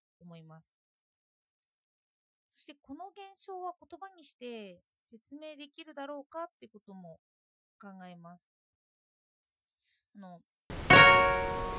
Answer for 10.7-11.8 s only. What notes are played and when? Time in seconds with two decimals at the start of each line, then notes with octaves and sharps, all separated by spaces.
10.90 F#4
10.93 C#5
10.96 A#4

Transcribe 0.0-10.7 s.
思います。そしてこの現象は言葉にして説明できるだろうかってことも考えます。あの、